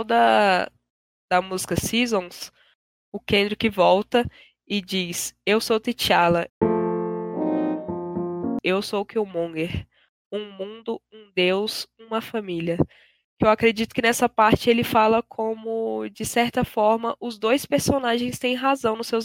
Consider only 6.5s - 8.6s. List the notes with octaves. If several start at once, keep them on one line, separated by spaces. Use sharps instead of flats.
F3 A3
A#2 F#3 C4 D#4
F3
F3
A#3 C#4